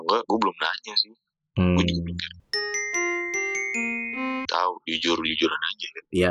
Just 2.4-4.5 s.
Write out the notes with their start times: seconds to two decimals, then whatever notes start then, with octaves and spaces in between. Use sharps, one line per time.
2.53 G#4 A#6
2.74 C7
2.94 F4 C7
3.34 G4 C7
3.55 C#7
3.74 A#3 D#7
4.15 C4